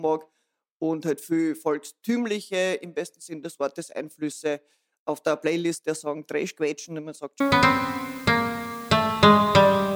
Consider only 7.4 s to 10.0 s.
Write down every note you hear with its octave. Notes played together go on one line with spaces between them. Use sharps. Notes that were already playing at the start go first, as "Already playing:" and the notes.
Already playing: C#4
B3
C4
A#3
A3
G#3
G3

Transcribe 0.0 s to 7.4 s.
mag, und halt viel volkstümliche, im besten Sinn des Wortes, Einflüsse auf der Playlist der Song Trash Quetschen, und man sagt